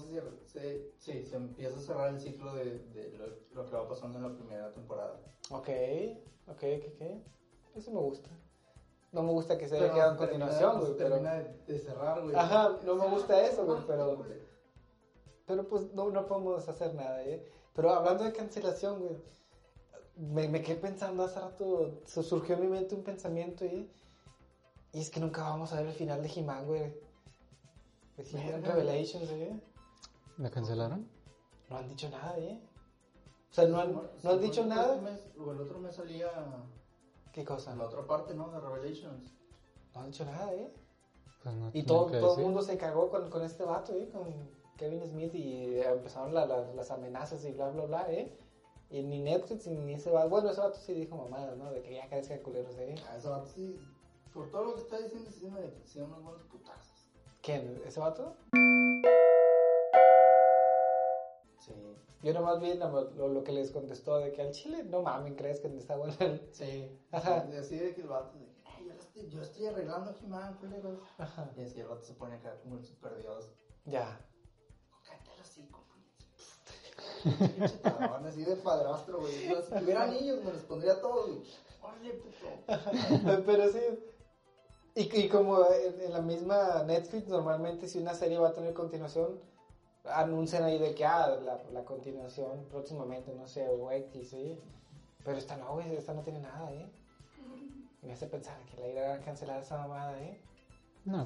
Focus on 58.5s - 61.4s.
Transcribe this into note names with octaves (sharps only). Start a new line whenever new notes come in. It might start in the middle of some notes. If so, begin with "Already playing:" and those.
B3 D7
B4 E5 F5
C5 E5 F#5